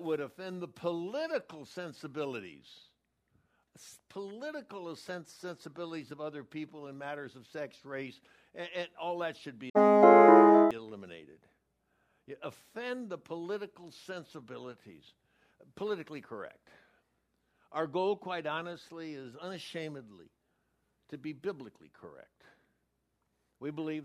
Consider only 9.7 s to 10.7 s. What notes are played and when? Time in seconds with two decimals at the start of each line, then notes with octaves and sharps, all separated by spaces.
9.76 G#3 C4
10.03 F4 A4 C#5 F5
10.28 E4
10.54 E5